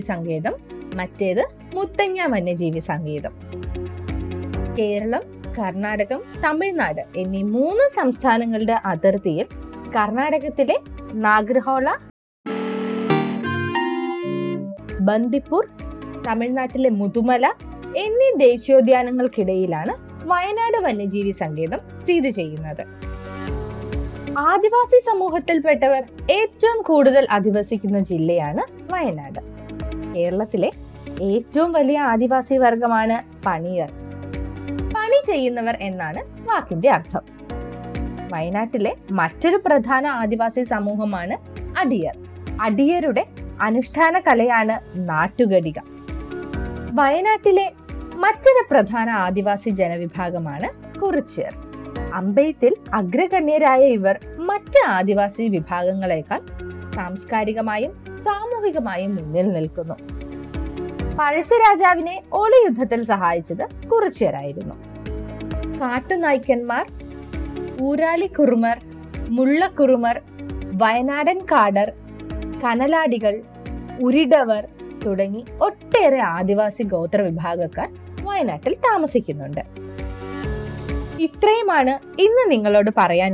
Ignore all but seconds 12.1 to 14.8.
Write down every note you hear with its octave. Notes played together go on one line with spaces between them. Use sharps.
G3 A#3 C#4 A4
D#3 G4
G2 C#3 F4 C6 G6
C4 E4 A#5
C#3 G3